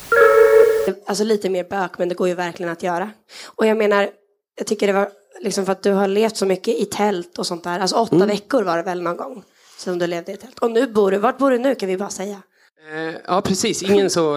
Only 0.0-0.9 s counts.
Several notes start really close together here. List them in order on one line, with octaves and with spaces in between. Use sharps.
A#4 C#5 A4